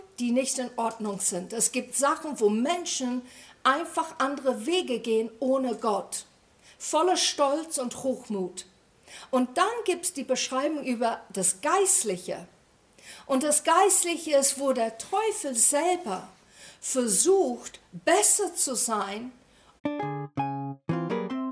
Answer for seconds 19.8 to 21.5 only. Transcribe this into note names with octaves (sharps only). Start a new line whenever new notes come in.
D4
D3 G#4
C#3 G#5
E3 C4 F4
F#3 G3 A#3 G#4 A#4 B4
C4 E5 C6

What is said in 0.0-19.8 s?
die nicht in Ordnung sind. Es gibt Sachen, wo Menschen einfach andere Wege gehen ohne Gott. Voller Stolz und Hochmut. Und dann gibt es die Beschreibung über das Geistliche. Und das Geistliche ist, wo der Teufel selber versucht, besser zu sein